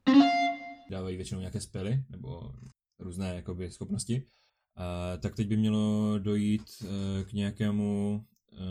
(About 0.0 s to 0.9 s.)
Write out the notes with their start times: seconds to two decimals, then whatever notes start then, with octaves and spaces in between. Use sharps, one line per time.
0.08 C4
0.14 C#4
0.20 F5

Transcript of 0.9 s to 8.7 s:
dávají většinou nějaké spely nebo různé jakoby, schopnosti. A, tak teď by mělo dojít eh, k nějakému,